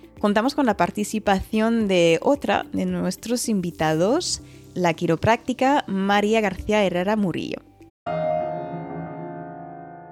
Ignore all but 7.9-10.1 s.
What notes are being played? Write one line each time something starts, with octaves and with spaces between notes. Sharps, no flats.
E2 D#5 F5
E2
F3
C#3
F3
E2
F3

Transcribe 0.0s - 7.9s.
contamos con la participación de otra de nuestros invitados, la quiropráctica María García Herrera Murillo.